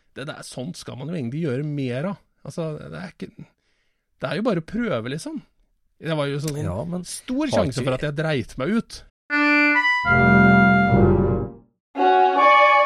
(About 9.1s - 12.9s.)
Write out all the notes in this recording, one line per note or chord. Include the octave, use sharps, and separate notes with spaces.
D4
B5
F1 G3 F5
F#1 A#2 G3
C#4 F#4
D5 G#5 C#6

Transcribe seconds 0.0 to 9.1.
det der, sånt skal man jo egentlig gjøre mer av. Altså, det er ikke Det er jo bare å prøve, liksom. Det var jo sånn, Ja, men stor sjanse ikke- for at jeg dreit meg ut,